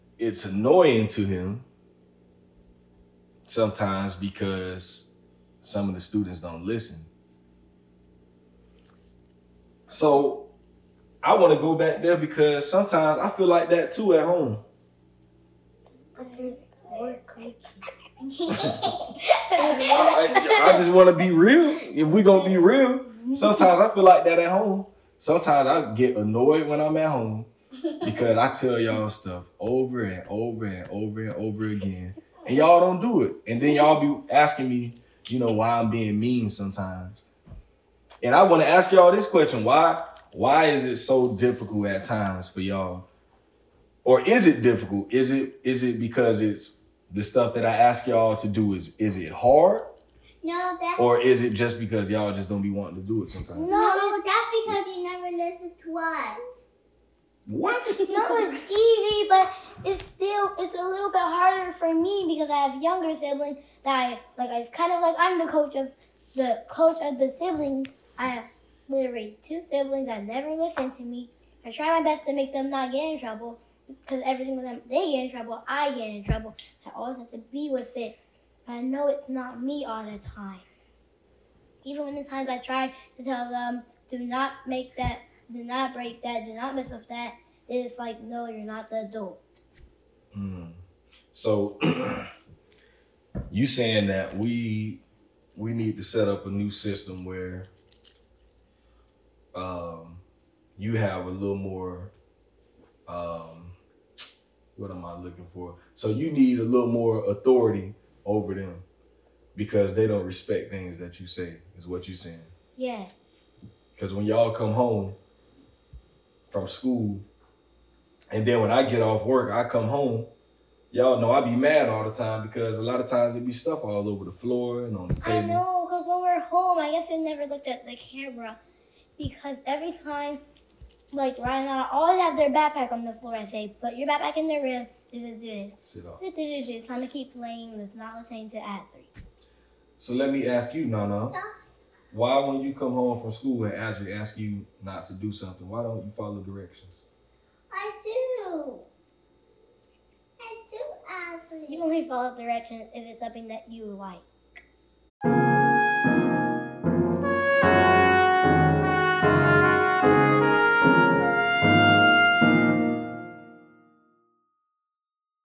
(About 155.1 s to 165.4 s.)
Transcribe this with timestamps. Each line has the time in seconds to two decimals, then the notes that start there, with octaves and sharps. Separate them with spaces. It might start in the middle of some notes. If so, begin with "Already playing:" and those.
155.24 C#3 F3 A#3 G#5
156.04 C3 F3 A#3 D#4
156.84 F#2 F3 A#3
157.23 C#5
157.63 F#2 F3 G#3 F#4
158.43 F2 D#3 G#3 C#4
158.82 F#4
159.22 F#2 C#3 G#3 D#4 F4
159.62 F#4
160.02 C#3 G#3 C4 D#4 G#4
160.42 A#4
160.82 C3 F3 G#3 C#4
161.21 F5
161.62 G#2 F3 A#3 D#4
162.41 A#2 F3 A#3 D#4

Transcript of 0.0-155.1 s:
it's annoying to him sometimes because some of the students don't listen. So I want to go back there because sometimes I feel like that too at home. There's more coaches. I, I just want to be real. If we're gonna be real, sometimes I feel like that at home. Sometimes I get annoyed when I'm at home because I tell y'all stuff over and over and over and over again, and y'all don't do it. And then y'all be asking me, you know, why I'm being mean sometimes. And I want to ask y'all this question: Why? Why is it so difficult at times for y'all? Or is it difficult? Is it is it because it's the stuff that I ask y'all to do is is it hard? no, that's Or is it just because y'all just don't be wanting to do it sometimes? no, that's because you never listen to us. What? No, it's easy, but it's still it's a little bit harder for me because I have younger siblings that I like. I kind of like I'm the coach of the coach of the siblings. I have literally two siblings that never listen to me. I try my best to make them not get in trouble because every single time they get in trouble, I get in trouble. I always have to be with it. I know it's not me all the time. Even when the times I try to tell them, do not make that, do not break that, do not mess with that, it's like, no, you're not the adult. Mm. So you saying that we we need to set up a new system where um you have a little more um what am I looking for? So you need a little more authority over them because they don't respect things that you say is what you're saying. Yeah. Because when y'all come home from school, and then when I get off work, I come home, y'all know I be mad all the time because a lot of times there be stuff all over the floor and on the table. I know, because when we're home, I guess I never looked at the camera. Because every time, like Ryan and I always have their backpack on the floor. I say, put your backpack in the room. Do this, do this. Sit off. Do, do, do, do. It's time to keep playing. Let's not listening to ad three. So let me ask you, Nana. why when you come home from school and Ashley asks you not to do something, why don't you follow directions? I do. I do, Ashley. You only follow directions if it's something that you like.